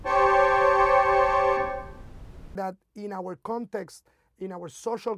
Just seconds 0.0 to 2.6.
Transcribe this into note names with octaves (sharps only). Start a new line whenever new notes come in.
G4 C5 C#5 G5 A5 C#6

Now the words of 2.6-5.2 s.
that in our context, in our social